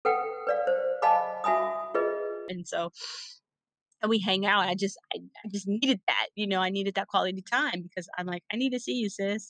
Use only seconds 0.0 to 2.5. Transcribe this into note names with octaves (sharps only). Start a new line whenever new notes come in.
A4 B4 F#5 G5
B4 D5 F5
C5
D#5 F5 G#5 A5 B5 D6
F#4 E5 G#5 B5 D#6
F4 G#4 B4 D#5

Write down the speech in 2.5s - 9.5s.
And so and we hang out. I just I, I, just needed that, you know, I needed that quality time because I'm like, I need to see you, sis.